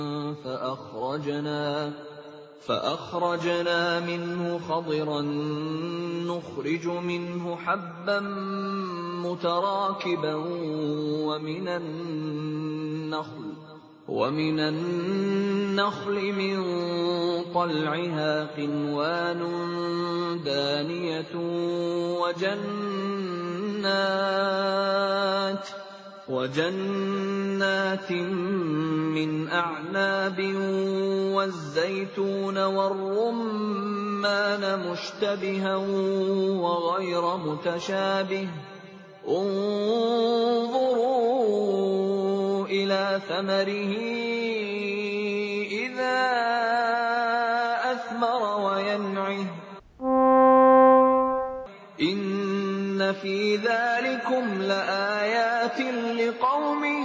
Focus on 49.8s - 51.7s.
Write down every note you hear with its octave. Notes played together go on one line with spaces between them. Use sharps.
C4